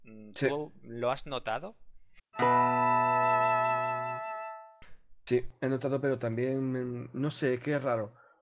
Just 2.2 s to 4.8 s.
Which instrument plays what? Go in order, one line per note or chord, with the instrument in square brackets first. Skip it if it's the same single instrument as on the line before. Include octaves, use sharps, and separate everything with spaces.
[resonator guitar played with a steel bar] B2 B4 [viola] E5 A5